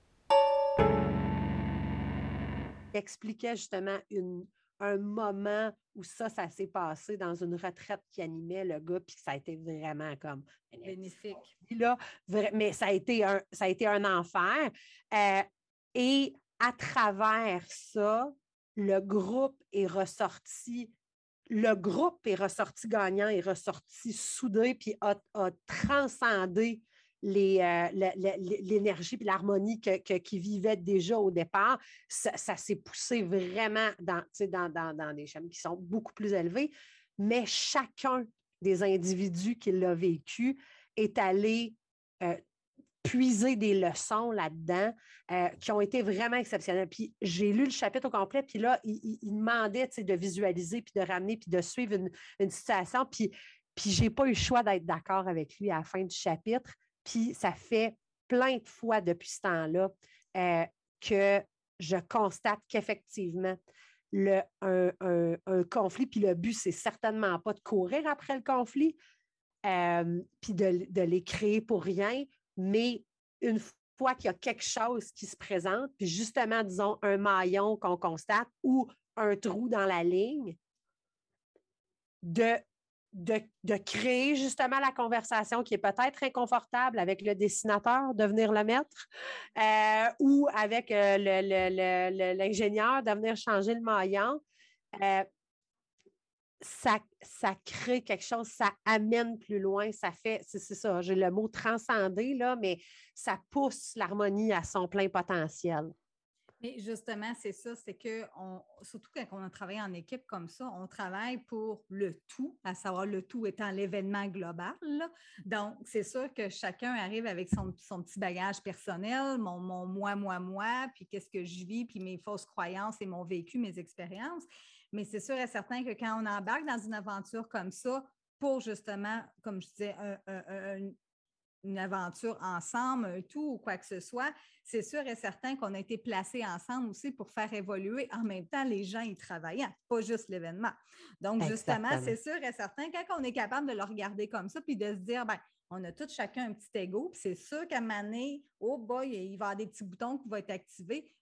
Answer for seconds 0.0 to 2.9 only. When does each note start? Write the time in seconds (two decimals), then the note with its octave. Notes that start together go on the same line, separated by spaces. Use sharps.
0.30 C#5 D5 A5 A#5
0.79 C#2 F#2 A2 G#4 A4